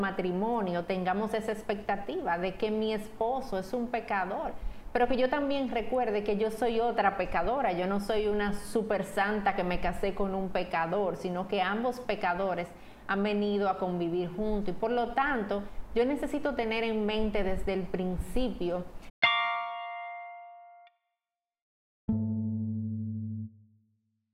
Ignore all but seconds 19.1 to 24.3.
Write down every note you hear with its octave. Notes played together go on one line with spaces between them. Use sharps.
F5 A#5 C#6 D6
G#2 A3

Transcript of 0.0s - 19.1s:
matrimonio tengamos esa expectativa de que mi esposo es un pecador pero que yo también recuerde que yo soy otra pecadora, yo no soy una super santa que me casé con un pecador, sino que ambos pecadores han venido a convivir juntos y por lo tanto yo necesito tener en mente desde el principio